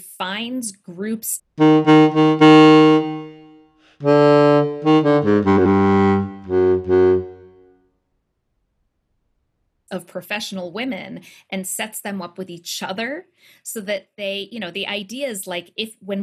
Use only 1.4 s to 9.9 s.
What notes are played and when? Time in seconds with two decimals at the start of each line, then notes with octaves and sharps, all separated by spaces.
1.60 D#3
1.86 D#3
2.14 D#3
2.41 D#3
4.03 D3
4.84 D#3
5.04 D3
5.25 G#2
5.45 G2
5.58 F#2
5.65 G2
6.46 F#2
6.87 F#2